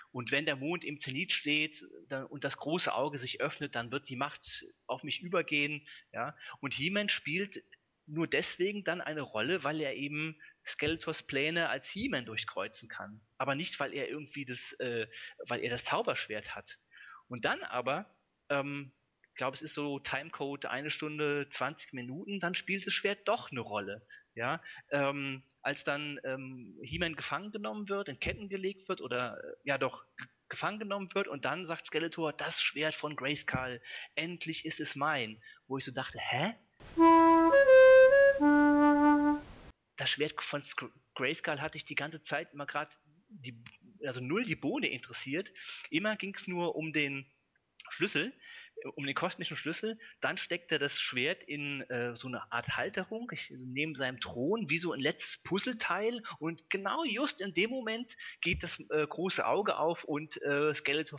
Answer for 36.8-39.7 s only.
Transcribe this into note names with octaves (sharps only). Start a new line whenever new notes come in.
E4
C#5
C5
C#5
D4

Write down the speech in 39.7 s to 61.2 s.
Das Schwert von Grayskull hatte ich die ganze Zeit immer gerade die, also null die Bohne interessiert. Immer ging es nur um den Schlüssel, um den kosmischen Schlüssel. Dann steckt er das Schwert in äh, so eine Art Halterung also neben seinem Thron, wie so ein letztes Puzzleteil. Und genau just in dem Moment geht das äh, große Auge auf und äh, Skeletor